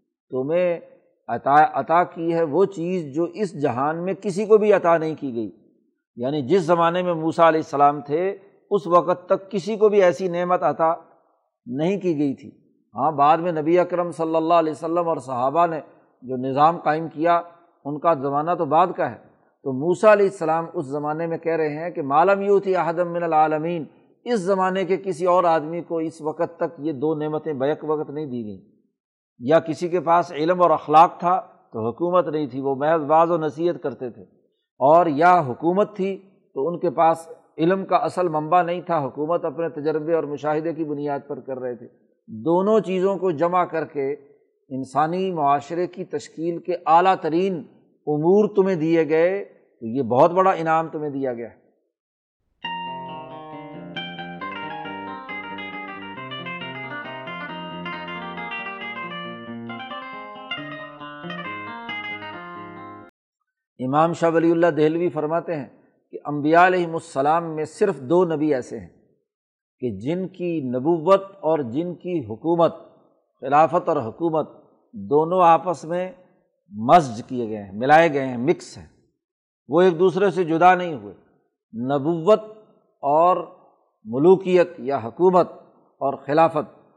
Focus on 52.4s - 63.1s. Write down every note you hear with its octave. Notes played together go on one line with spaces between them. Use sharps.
F2 A#5
C3
D#3
D#3
D3
F2
F2 G5
F2 G5
G2 C5
C5
A#4
D#3
G#5
G2 A#4
C4
G2 G#4
A#4
G2
G#4
G2 G#4
G4
G2
A#4
C3 C5
D5
F3
C5
C3 A#4
G#4
A#3
D4
C3 D#4
F2 F4
D4
F2 D#4
F2
F4
F2 D#4
F4
A#3
G4
A#3 G#4
G4
G3
G4
A#2 G#4
C5
F3
D5
A#2
A#2
C4 F5
G5
C4 D5
C5
G#3
C4
F5
D3 D#5
D#5
D3
D3
F3
D#5
D5
G#2 C5
A#3
G#2 G#4
G#4
G#2
D#4
F3 F4
G#2
C4